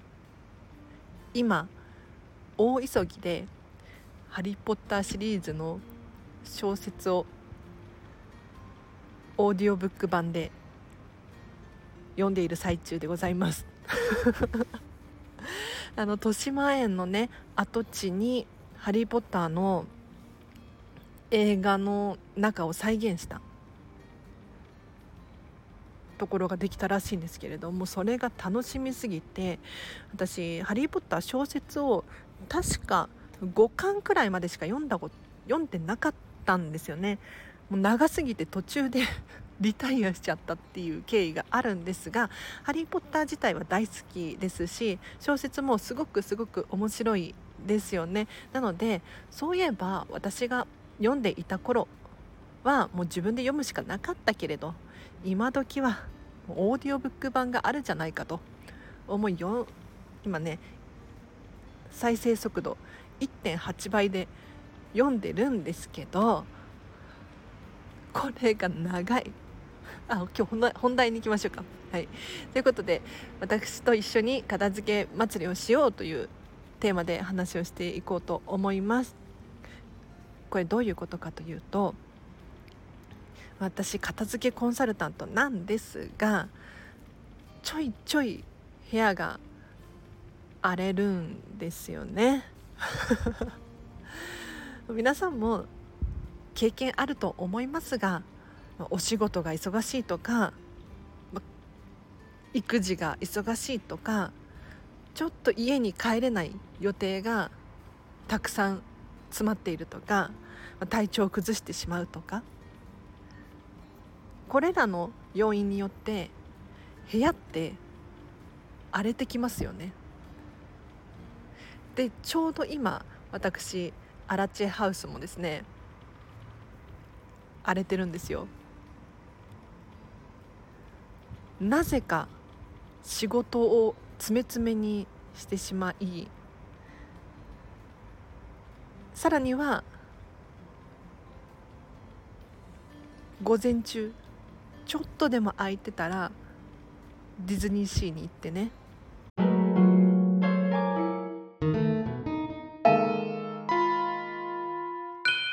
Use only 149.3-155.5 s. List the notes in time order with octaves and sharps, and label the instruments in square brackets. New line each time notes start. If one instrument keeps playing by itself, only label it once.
[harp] F#3 G#3 A3 F#4 A#4 B4
F#3 F4 F#4
A4 C5 C#5 F5
A#4 G#5 D6
E4 C#7
[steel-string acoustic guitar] D#3
A3
B2
D#4
D#4
[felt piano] D#3 G#3 A#3 [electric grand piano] A4 [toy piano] F5 A5
[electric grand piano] F4 B5
[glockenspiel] F#6 G7 [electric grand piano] D7 D#7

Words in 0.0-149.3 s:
今大急ぎで「ハリー・ポッター」シリーズの小説をオーディオブック版で読んでいる最中でございます。あの豊島園のね跡地に「ハリー・ポッター」の映画の中を再現したところができたらしいんですけれどもそれが楽しみすぎて私「ハリー・ポッター」小説を確か 5巻くらいまでしか読んだこ 読んでなかったんですよね。もう長すぎて途中でリタイアしちゃったっていう経緯があるんですが「ハリー・ポッター」自体は大好きですし小説もすごくすごく面白いですよね。なのでそういえば私が読んでいた頃はもう自分で読むしかなかったけれど今時はオーディオブック版があるじゃないかと思いよ今ね再生速度 1.8倍で 読んでるんですけどこれが長いあ今日本題に行きましょうか。はい、ということで私と一緒に片付け祭りをしようというテーマで話をしていこうと思います。これどういうことかというと私片付けコンサルタントなんですがちょいちょい部屋が荒れるんですよね。皆さんも経験あると思いますがお仕事が忙しいとか育児が忙しいとかちょっと家に帰れない予定がたくさん詰まっているとか体調を崩してしまうとかこれらの要因によって部屋って荒れてきますよね。でちょうど今私アラチェハウスもですね荒れてるんですよ。なぜか仕事を詰め詰めにしてしまいさらには午前中ちょっとでも空いてたらディズニーシーに行ってね